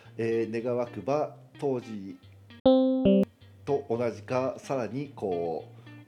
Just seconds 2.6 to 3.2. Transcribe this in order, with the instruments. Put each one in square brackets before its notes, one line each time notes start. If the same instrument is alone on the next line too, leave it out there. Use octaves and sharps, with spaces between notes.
[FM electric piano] C4
G3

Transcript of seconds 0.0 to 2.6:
えー、願わくば当時